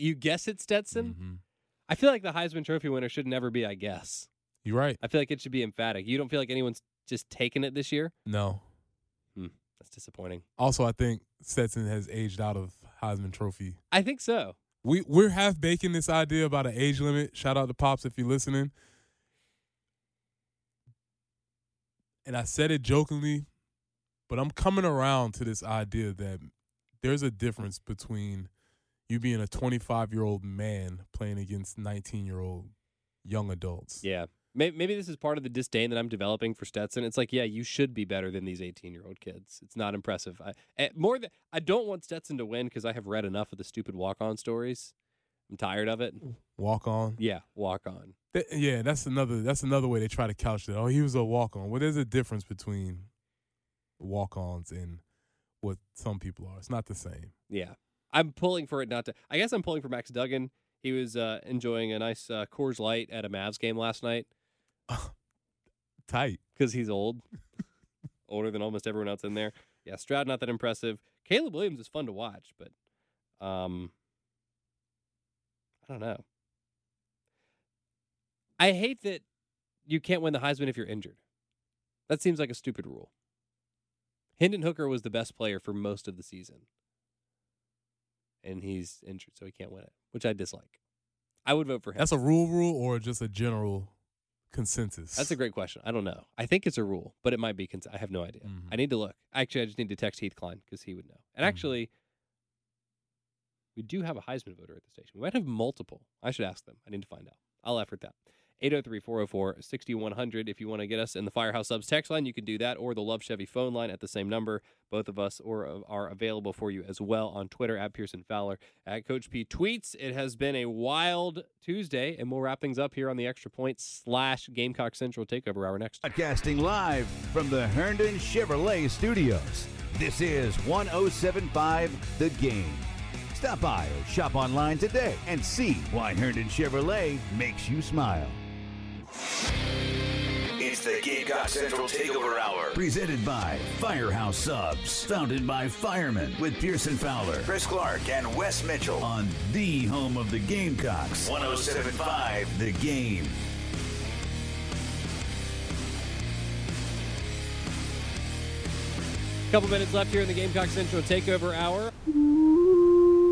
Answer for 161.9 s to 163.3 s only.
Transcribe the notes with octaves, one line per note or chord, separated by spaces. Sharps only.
D#4
D4
D#4
F4
F#4
F4